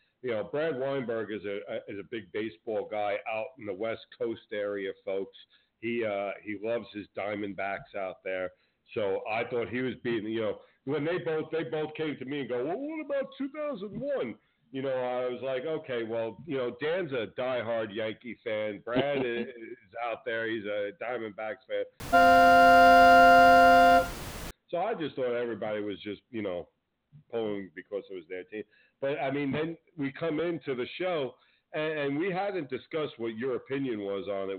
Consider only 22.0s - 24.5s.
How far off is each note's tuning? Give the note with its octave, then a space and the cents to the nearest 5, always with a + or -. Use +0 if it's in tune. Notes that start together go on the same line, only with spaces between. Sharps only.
C4 -10 F5 +0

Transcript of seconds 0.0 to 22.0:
you know, Brad Weinberg is a is a big baseball guy out in the West Coast area, folks. He uh, he loves his Diamondbacks out there. So I thought he was being, you know, when they both they both came to me and go, well, what about 2001? You know, I was like, okay, well, you know, Dan's a diehard Yankee fan. Brad is out there; he's a Diamondbacks fan.